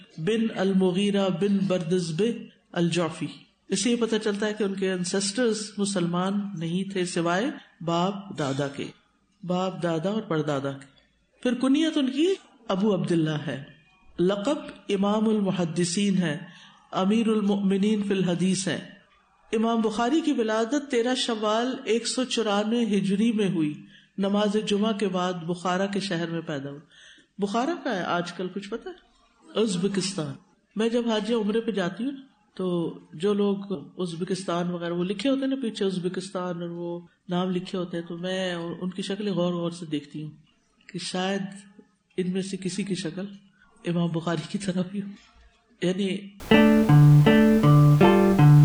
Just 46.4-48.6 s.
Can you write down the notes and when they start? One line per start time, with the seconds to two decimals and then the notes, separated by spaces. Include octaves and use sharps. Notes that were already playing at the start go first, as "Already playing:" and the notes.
46.51 A3 D4
46.89 D3
47.26 A3 D4
47.63 D3
48.01 G3 F4 A4
48.39 D3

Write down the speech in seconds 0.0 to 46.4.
بن المغیرہ بن بردز الجوفی اس سے یہ پتا چلتا ہے کہ ان کے انسٹر مسلمان نہیں تھے سوائے باپ دادا کے، باپ دادا اور پردادا کے۔ پھر کنیت ان کی ابو عبد اللہ ہے۔ لقب امام المحدسین ہے، امیر المنین فی الحدیث ہے۔ امام بخاری کی ولادت تیرہ شوال ایک سو چورانوے ہجری میں ہوئی۔ نماز جمعہ کے بعد بخارا کے شہر میں پیدا ہوا بخارا کا ہے؟ آج کل کچھ پتا ہے؟ ازبکستان۔ میں جب حاجی عمرے پہ جاتی ہوں تو جو لوگ ازبکستان وغیرہ، وہ لکھے ہوتے ہیں نا پیچھے ازبکستان اور وہ نام لکھے ہوتے ہیں، تو میں ان کی شکلیں غور غور سے دیکھتی ہوں کہ شاید ان میں سے کسی کی شکل امام بخاری کی طرح بھی ہو۔ یعنی